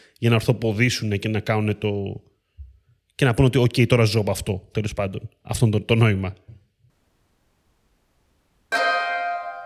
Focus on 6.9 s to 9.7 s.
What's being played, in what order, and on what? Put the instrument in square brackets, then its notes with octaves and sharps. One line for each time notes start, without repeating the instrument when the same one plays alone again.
[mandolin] C5 D#5 F5 G5